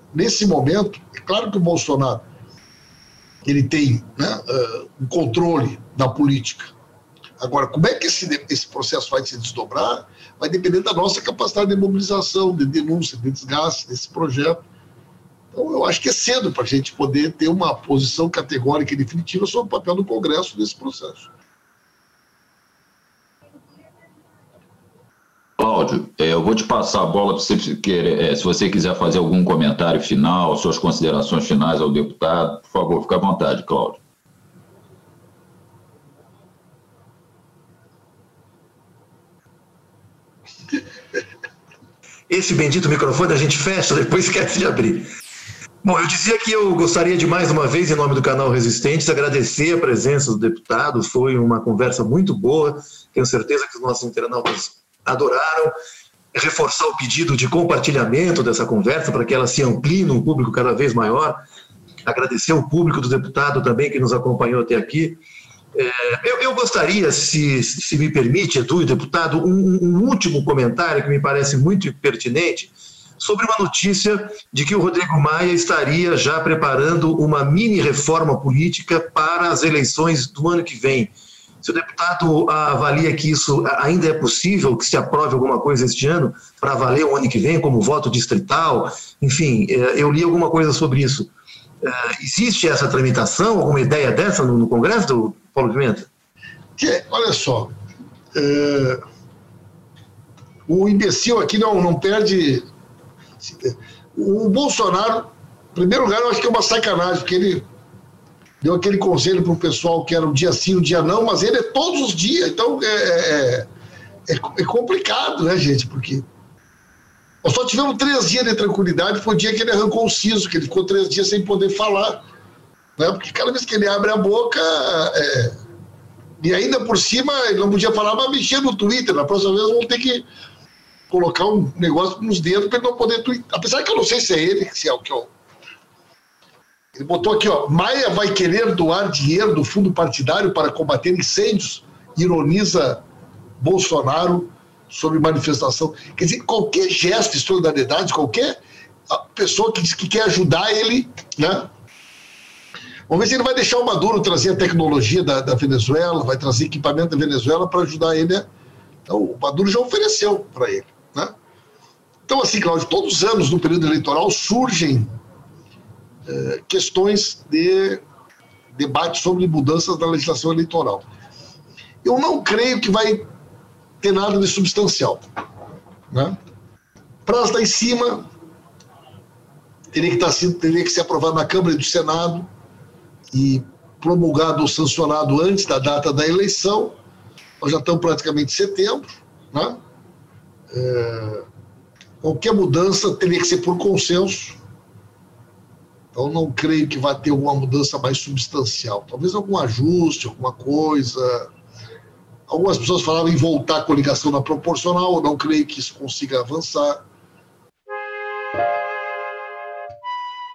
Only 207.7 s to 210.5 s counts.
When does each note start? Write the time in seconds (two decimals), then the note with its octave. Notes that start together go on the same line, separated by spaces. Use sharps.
207.87 G#4 C5
208.54 D5 F5
210.04 B5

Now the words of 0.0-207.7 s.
nesse momento, é claro que o Bolsonaro ele tem né, uh, um controle da política. Agora, como é que esse, esse processo vai se desdobrar? Vai depender da nossa capacidade de mobilização, de denúncia, de desgaste desse projeto. Então, eu acho que é cedo para a gente poder ter uma posição categórica e definitiva sobre o papel do Congresso nesse processo. Cláudio, é, eu vou te passar a bola para você querer, é, se você quiser fazer algum comentário final, suas considerações finais ao deputado, por favor, fique à vontade, Cláudio. Esse bendito microfone a gente fecha, depois esquece de abrir. Bom, eu dizia que eu gostaria de mais uma vez, em nome do canal Resistentes, agradecer a presença do deputado. Foi uma conversa muito boa. Tenho certeza que os nossos internautas adoraram. Reforçar o pedido de compartilhamento dessa conversa para que ela se amplie num público cada vez maior. Agradecer o público do deputado também que nos acompanhou até aqui. É, eu, eu, gostaria, se, se me permite, Edu e deputado, um, um último comentário que me parece muito pertinente sobre uma notícia de que o Rodrigo Maia estaria já preparando uma mini reforma política para as eleições do ano que vem. Se o deputado avalia que isso ainda é possível, que se aprove alguma coisa este ano, para valer o ano que vem, como voto distrital, enfim, é, eu li alguma coisa sobre isso. É, existe essa tramitação, alguma ideia dessa no, Congresso, do Paulo Pimenta? Que, olha só, é, o imbecil aqui não, não perde o Bolsonaro, em primeiro lugar, eu acho que é uma sacanagem, porque ele deu aquele conselho para o pessoal que era um dia sim, um dia não, mas ele é todos os dias, então é, é, é, é complicado, né, gente? Porque nós só tivemos três dias de tranquilidade, foi o dia que ele arrancou o siso, que ele ficou três dias sem poder falar. Né? Porque cada vez que ele abre a boca. É, e ainda por cima, ele não podia falar, mas mexer no Twitter. Na próxima vez vão ter que colocar um negócio nos dedos para ele não poder twittar. Apesar que eu não sei se é ele, se é o que eu. Ele botou aqui, ó. Maia vai querer doar dinheiro do fundo partidário para combater incêndios, ironiza Bolsonaro sobre manifestação. Quer dizer, qualquer gesto de solidariedade, qualquer pessoa que diz que quer ajudar ele, né? Vamos ver se ele vai deixar o Maduro trazer a tecnologia da, da Venezuela, vai trazer equipamento da Venezuela para ajudar ele. Né? Então, o Maduro já ofereceu para ele. Né? Então, assim, Cláudio, todos os anos no período eleitoral surgem é, questões de debate sobre mudanças da legislação eleitoral. Eu não creio que vai ter nada de substancial. Né? Prazo está em cima, teria que, estar, tá teria que ser aprovado na Câmara e do Senado e promulgado ou sancionado antes da data da eleição. Nós já estamos praticamente em setembro. Né? É, qualquer mudança teria que ser por consenso. Então, não creio que vai ter alguma mudança mais substancial. Talvez algum ajuste, alguma coisa. Algumas pessoas falavam em voltar à coligação na proporcional, não creio que isso consiga avançar.